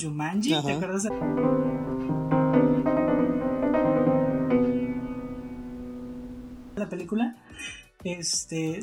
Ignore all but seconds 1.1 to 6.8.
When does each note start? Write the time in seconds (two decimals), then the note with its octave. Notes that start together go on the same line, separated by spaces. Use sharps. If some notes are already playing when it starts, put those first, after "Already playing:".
Already playing: C3 G4 B4
1.21 D#3 B3 D4
1.37 B3
1.43 D#3 C4
1.65 C3
1.87 C3
2.09 D#3
2.31 D#3 C4
2.53 C3 B3 D4
2.75 C3
2.86 C4 D#4
2.97 F3 C4 D#4
3.08 B3 D4
3.19 F3 B3
3.41 C3 C4
3.62 C3 B3 D4
3.74 C4 D#4
3.85 D#3 C4
3.96 B3
4.06 D#3 C4
4.28 C3
4.50 B2 B3